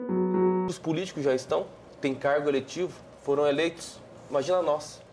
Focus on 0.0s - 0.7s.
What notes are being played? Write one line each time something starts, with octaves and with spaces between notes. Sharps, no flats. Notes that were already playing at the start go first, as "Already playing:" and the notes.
Already playing: B3
F#3
F#3